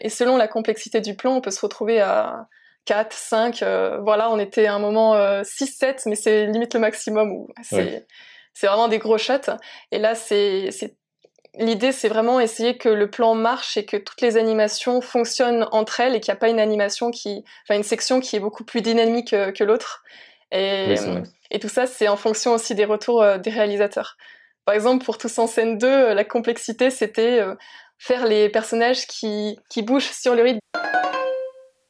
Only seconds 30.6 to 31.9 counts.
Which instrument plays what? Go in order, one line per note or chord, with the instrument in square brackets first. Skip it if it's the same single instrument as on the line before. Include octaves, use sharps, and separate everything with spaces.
[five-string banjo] F5
G#5
F#5
C#5
C5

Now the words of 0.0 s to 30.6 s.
et, selon la complexité du plan, on peut se retrouver à 4, 5, euh, voilà, on était à un moment 6, euh, 7, mais c'est limite le maximum. C'est c'est vraiment des gros shots. Et là, c'est l'idée, c'est vraiment essayer que le plan marche et que toutes les animations fonctionnent entre elles et qu'il n'y a pas une animation qui, enfin une section qui est beaucoup plus dynamique que, l'autre. Et, et tout ça, c'est en fonction aussi des retours des réalisateurs. Par exemple, pour Tous en scène 2, la complexité, c'était faire les personnages qui, qui bougent sur le rythme